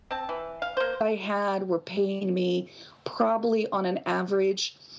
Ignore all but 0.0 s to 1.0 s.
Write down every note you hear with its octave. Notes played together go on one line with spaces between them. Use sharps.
C4 A5
E3
F5
A#3 C5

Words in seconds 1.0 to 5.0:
I had were paying me probably on an average